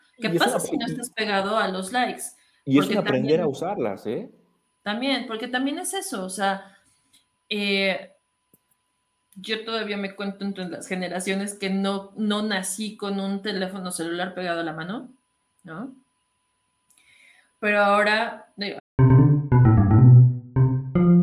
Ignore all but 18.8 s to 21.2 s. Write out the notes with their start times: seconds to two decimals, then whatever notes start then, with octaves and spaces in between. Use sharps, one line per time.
18.99 C3
19.10 C3
19.18 D3
19.52 B2
19.65 A2
19.77 G2
19.91 A2
19.98 C3
20.04 B2
20.56 C3
20.95 F3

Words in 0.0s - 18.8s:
¿Qué pasa si no estás pegado a los likes? Y es aprender a usarlas, ¿eh? También, porque también es eso, o sea, eh, yo todavía me cuento entre las generaciones que no, no nací con un teléfono celular pegado a la mano, ¿no? Pero ahora